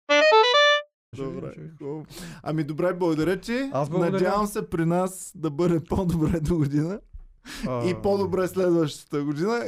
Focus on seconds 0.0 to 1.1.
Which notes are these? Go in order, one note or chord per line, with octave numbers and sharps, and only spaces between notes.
D4
D#5
A4
B4
D5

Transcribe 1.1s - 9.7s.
ще ще Добре. видим. хубаво. Ами добре, благодаря ти. Аз благодаря. Надявам се при нас да бъде по-добре до година. А, И по-добре следващата година.